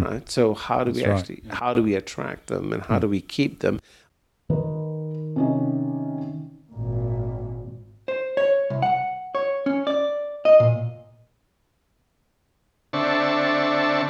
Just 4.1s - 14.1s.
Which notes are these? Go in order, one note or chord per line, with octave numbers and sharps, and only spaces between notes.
D#3 B4
C3 C#4 D#4
G#1 A#2
C5
C#5
C2
F#5
C#5
C#4
D5
D#5
A#2
D3 C4 D4 E5 A5 C#6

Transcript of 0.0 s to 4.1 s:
right? So how do we That's right. actually how do we attract them and how do we keep them?